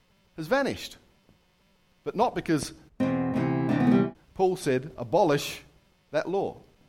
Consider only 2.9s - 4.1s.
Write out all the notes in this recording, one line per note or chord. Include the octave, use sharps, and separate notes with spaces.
E2 B2 C4
D2 C3 E3
D2 C3 E3 D4
B3
A3
G3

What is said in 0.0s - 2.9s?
has vanished. But not because